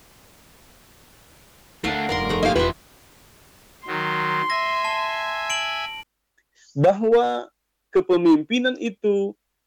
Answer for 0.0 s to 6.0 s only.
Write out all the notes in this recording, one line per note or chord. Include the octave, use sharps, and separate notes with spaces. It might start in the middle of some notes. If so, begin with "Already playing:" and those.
D2 A3 D4 A#4 F5 F#5
F1 G2 A#4 D5 A#5 C6
G#3 A3 D#5
A#3 F4 G4 D#5 F5 G#5
E1 E3 C4 F4 F#4 B4 E5 C6
D#3 F#3 C6
E5 G#5 A#6
A5
D7 F#7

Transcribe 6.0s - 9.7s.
Bahwa kepemimpinan itu